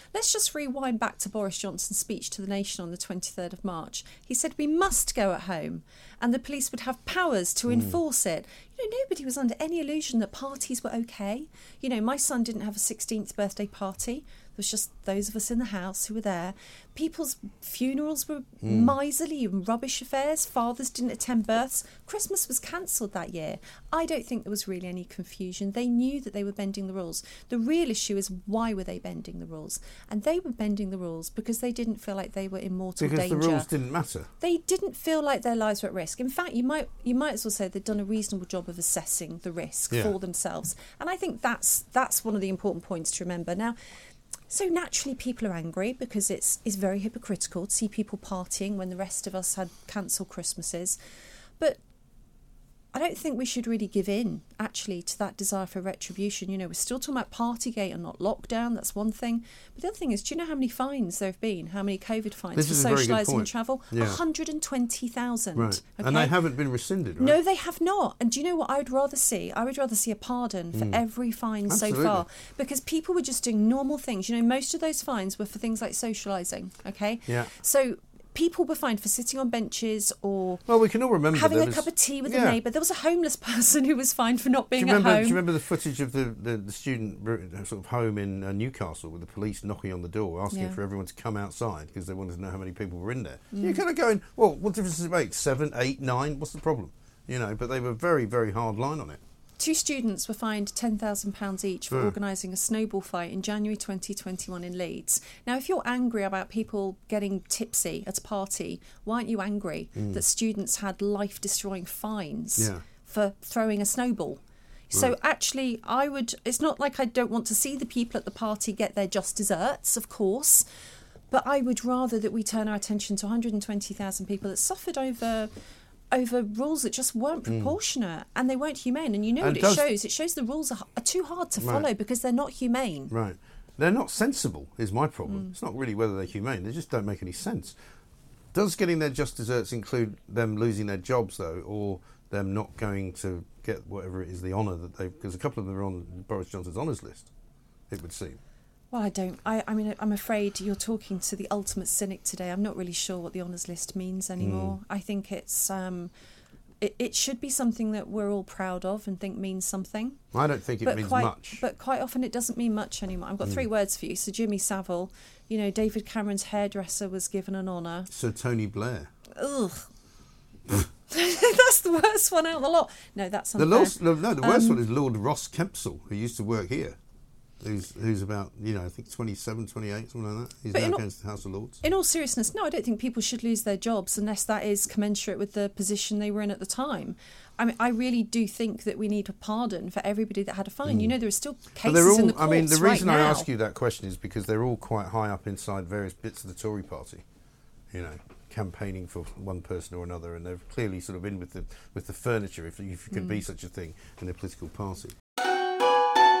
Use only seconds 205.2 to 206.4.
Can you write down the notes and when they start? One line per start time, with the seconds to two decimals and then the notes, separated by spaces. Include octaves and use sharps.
205.38 F#5
205.44 F#4 G5
205.80 B4 D5 G#5
206.15 F#4 A5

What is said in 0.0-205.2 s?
let's just rewind back to Boris Johnson's speech to the nation on the 23rd of March. He said we must go at home, and the police would have powers to Mm. enforce it. You know, nobody was under any illusion that parties were okay. You know, my son didn't have a 16th birthday party. There was just those of us in the house who were there. People's funerals were Mm. miserly and rubbish affairs. Fathers didn't attend births. Christmas was cancelled that year. I don't think there was really any confusion. They knew that they were bending the rules. The real issue is why were they bending the rules? And they were bending the rules because they didn't feel like they were in mortal Because danger the rules didn't matter. they didn't feel like their lives were at risk. In fact, you might you might as well say they'd done a reasonable job of assessing the risk Yeah. for themselves. And I think that's that's one of the important points to remember. Now, So naturally, people are angry because it's it's very hypocritical to see people partying when the rest of us had cancelled Christmases. But I don't think we should really give in, actually, to that desire for retribution. You know, we're still talking about Partygate and not lockdown. That's one thing. But the other thing is, do you know how many fines there have been? How many COVID fines This for is a very good socialising and travel? Yeah. 120,000. Right. And they haven't been rescinded, right? No, they have not. And do you know what I would rather see? I would rather see a pardon for Mm. every fine Absolutely. so far because people were just doing normal things. You know, most of those fines were for things like socialising, okay? Yeah. So people were fined for sitting on benches or Well, we can all remember having a was- cup of tea with Yeah. a neighbour. There was a homeless person who was fined for not Do you being remember? at Do you remember the footage of the, the, the student uh, sort of home in uh, Newcastle with the police knocking on the door asking Yeah. for everyone to come outside because they wanted to know how many people were in there? Mm. You're kind of going, well, what difference does it make? Seven, eight, nine? What's the problem? You know, but they were very, very hard line on it. Two students were fined £10,000 each for Hmm. organising a snowball fight in January 2021 in Leeds. Now, if you're angry about people getting tipsy at a party, why aren't you angry Mm. that students had life destroying fines Yeah. for throwing a snowball? So, actually, I would. It's not like I don't want to see the people at the party get their just desserts, of course, but I would rather that we turn our attention to 120,000 people that suffered over. Over rules that just weren't Mm. proportionate and they weren't humane, and you know And what it does- shows. It shows the rules are, are too hard to Right. follow because they're not humane. Right. They're not sensible, is my problem. Mm. It's not really whether they're humane, they just don't make any sense. Does getting their just desserts include them losing their jobs, though, or them not going to get whatever it is, the honour that they. Because a couple of them are on Boris Johnson's honours list, it would seem. Well, I don't. I, I mean, I'm afraid you're talking to the ultimate cynic today. I'm not really sure what the honours list means anymore. Mm. I think it's. Um, it, it should be something that we're all proud of and think means something. I don't think it but means quite, much. But quite often it doesn't mean much anymore. I've got Mm. three words for you. So Jimmy Savile, you know, David Cameron's hairdresser was given an honour. Sir Tony Blair. Ugh. that's the worst one out of the lot. No, that's not The unfair. last, no, the worst Um, one is Lord Ross Kempsell, who used to work here, who's who's about, you know, I think 27, 28, something like that. He's But now in all- against the House of Lords. In all seriousness, no, I don't think people should lose their jobs unless that is commensurate with the position they were in at the time. I mean, I really do think that we need a pardon for everybody that had a fine. You know, there are still cases Mm. All, in the courts I mean, the courts right reason I now. ask you that question is because they're all quite high up inside various bits of the Tory party, you know, campaigning for one person or another, and they're clearly sort of in with the with the furniture, if, if you can be Mm. such a thing in a political party.